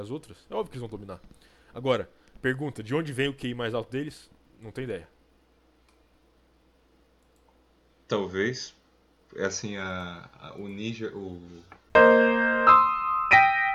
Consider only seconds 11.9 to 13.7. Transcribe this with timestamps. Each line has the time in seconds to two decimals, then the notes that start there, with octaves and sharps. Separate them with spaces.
11.95 A#3 C5 D#5
12.67 C6 D#6 E6
13.31 G5 A#6 B6 D7 D#7